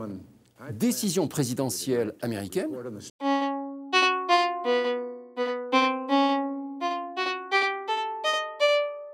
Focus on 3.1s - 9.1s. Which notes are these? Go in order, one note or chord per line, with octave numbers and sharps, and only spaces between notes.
C#4
F#4
F4
B3
B3
C4
C#4
F4
F#4
G4
A4
D#5
D5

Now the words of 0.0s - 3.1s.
Décision présidentielle américaine,